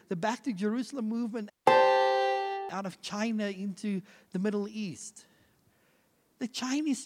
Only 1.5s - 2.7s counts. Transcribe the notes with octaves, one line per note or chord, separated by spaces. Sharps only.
G4 C5 A5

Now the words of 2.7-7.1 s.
out of China into the Middle East. The Chinese